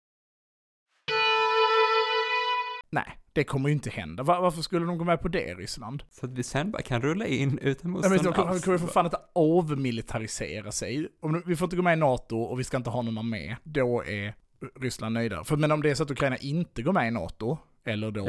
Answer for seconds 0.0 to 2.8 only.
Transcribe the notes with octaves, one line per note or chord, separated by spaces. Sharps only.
A4 B4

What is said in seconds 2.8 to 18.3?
Nej, det kommer ju inte hända. Va- varför skulle de gå med på det, Ryssland? Så att vi sen bara kan rulla in utan Nej, men motstånd de kommer, de alls. kommer för fan inte avmilitarisera sig. Om vi får inte gå med i NATO och vi ska inte ha någon armé, då är Ryssland nöjda. För, men om det är så att Ukraina inte går med i NATO, eller då